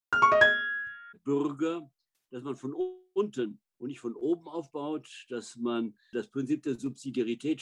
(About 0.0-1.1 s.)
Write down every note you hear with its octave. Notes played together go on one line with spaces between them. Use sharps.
F6
C#6
D#5
G#6